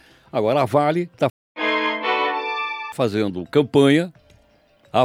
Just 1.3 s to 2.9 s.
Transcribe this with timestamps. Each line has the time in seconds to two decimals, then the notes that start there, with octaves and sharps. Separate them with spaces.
1.58 A3 D#4 B4 C6 G#6
2.02 D4 F#4 A4 B4
2.34 A5 D6